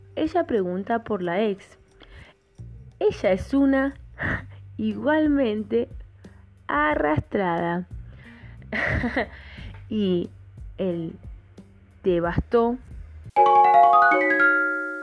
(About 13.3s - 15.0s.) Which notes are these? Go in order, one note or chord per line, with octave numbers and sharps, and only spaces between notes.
F#4 A#4 C#5 G#5
C#6
G#5
F#5
F5
C#6
D#6
F#6
D#4 F#4 C#5 C#7
B6
G#6
F6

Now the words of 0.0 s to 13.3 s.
Ella pregunta por la ex. Ella es una igualmente arrastrada. y él te bastó,